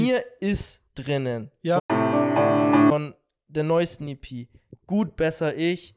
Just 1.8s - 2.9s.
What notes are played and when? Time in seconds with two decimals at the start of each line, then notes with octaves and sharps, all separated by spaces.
1.90 A2 C3 A3
2.12 D4
2.36 A2 D3
2.59 D4
2.73 A2